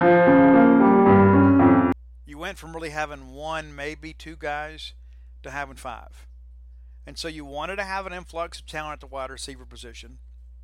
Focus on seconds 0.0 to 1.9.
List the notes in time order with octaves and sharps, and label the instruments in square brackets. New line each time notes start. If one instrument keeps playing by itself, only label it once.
[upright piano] F3
C#3
A#3
G3
G2
C#4
F2